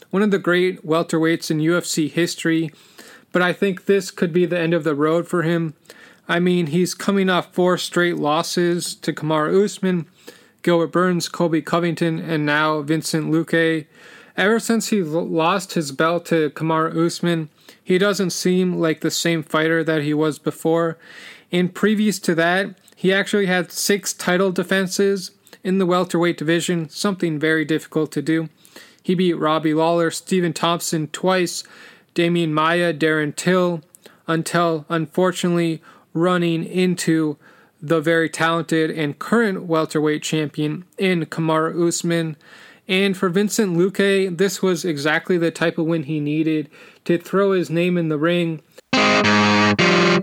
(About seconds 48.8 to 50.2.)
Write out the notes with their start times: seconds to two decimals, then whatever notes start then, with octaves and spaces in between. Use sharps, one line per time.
48.94 G#3 C4
49.24 G#2
49.79 F3 G3